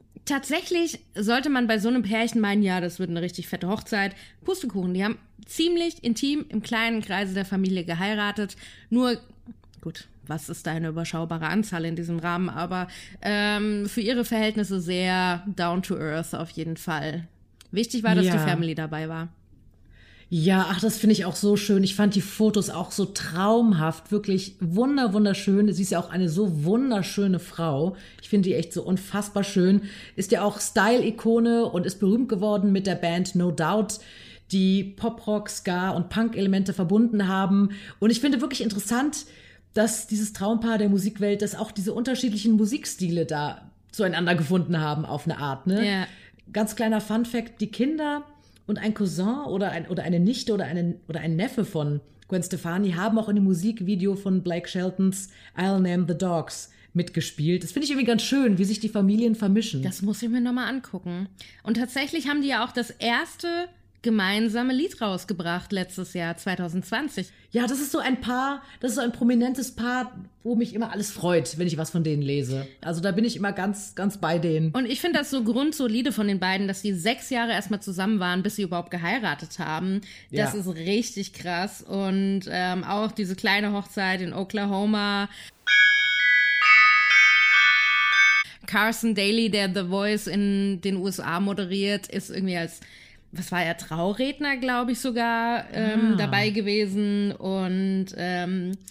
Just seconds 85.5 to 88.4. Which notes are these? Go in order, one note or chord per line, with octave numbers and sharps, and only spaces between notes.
F#6 G#6 C#7 D7 G7
B6
D#6 A6 B6 C#7 D7 E7
F6 G6 C#7 D#7 G7
D6 F#6 G6 A6
G6 C#7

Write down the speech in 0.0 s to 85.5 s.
tatsächlich sollte man bei so einem Pärchen meinen, ja, das wird eine richtig fette Hochzeit. Pustekuchen, die haben ziemlich intim im kleinen Kreise der Familie geheiratet. Nur, gut, was ist da eine überschaubare Anzahl in diesem Rahmen, aber ähm, für ihre Verhältnisse sehr down to earth auf jeden Fall. Wichtig war, dass Ja. die Family dabei war. Ja, ach, das finde ich auch so schön. Ich fand die Fotos auch so traumhaft, wirklich wunder, wunderschön. Sie ist ja auch eine so wunderschöne Frau. Ich finde die echt so unfassbar schön. Ist ja auch Style-Ikone und ist berühmt geworden mit der Band No Doubt, die Pop-Rock, Ska und Punk-Elemente verbunden haben. Und ich finde wirklich interessant, dass dieses Traumpaar der Musikwelt, dass auch diese unterschiedlichen Musikstile da zueinander gefunden haben auf eine Art, ne? Ja. Ganz kleiner Fun Fact, die Kinder und ein Cousin oder, ein, oder eine Nichte oder, einen, oder ein Neffe von Gwen Stefani haben auch in dem Musikvideo von Blake Sheltons I'll Name the Dogs mitgespielt. Das finde ich irgendwie ganz schön, wie sich die Familien vermischen. Das muss ich mir nochmal angucken. Und tatsächlich haben die ja auch das erste gemeinsame Lied rausgebracht letztes Jahr 2020. Ja, das ist so ein Paar, das ist so ein prominentes Paar, wo mich immer alles freut, wenn ich was von denen lese. Also da bin ich immer ganz, ganz bei denen. Und ich finde das so grundsolide von den beiden, dass die sechs Jahre erstmal zusammen waren, bis sie überhaupt geheiratet haben. Das Ja. ist richtig krass. Und ähm, auch diese kleine Hochzeit in Oklahoma.